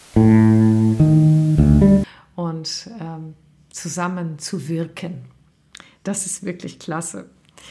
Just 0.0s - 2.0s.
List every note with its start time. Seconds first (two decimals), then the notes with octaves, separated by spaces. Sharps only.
0.16 A2
1.00 D#3
1.58 D2
1.82 G3